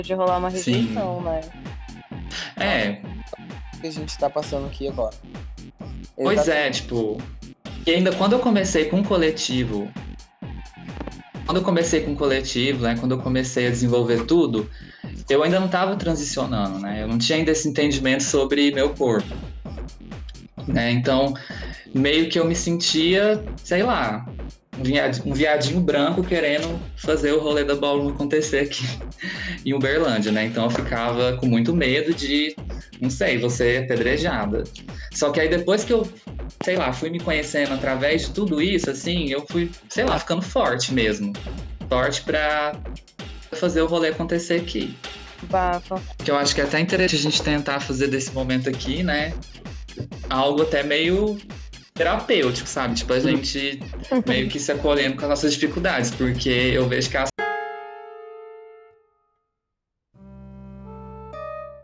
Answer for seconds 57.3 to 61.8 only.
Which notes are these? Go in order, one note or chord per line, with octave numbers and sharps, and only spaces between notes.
G#4 A4 F5 D#6
C2 G3
A4
D5 D#5